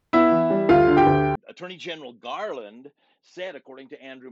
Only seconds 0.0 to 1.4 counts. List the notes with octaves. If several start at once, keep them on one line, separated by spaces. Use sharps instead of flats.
B3 E4 E5
E3
G3
D2 F4 F5
D3
G4 G5
D2